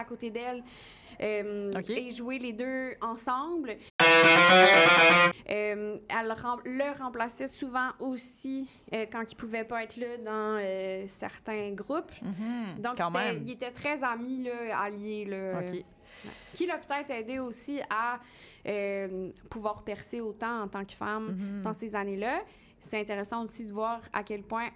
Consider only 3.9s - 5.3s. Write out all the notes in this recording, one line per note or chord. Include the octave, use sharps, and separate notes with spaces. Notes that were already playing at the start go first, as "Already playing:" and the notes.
E3
E3
F3
F#3
G3
E3
F3
E3
F3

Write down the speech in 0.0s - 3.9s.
à côté d'elle, euh, Ok. et jouer les deux ensemble.